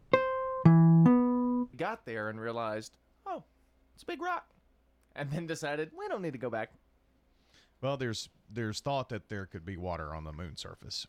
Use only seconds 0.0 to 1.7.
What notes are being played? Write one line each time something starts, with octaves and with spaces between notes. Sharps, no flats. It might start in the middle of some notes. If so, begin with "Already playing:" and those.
C5
E3
B3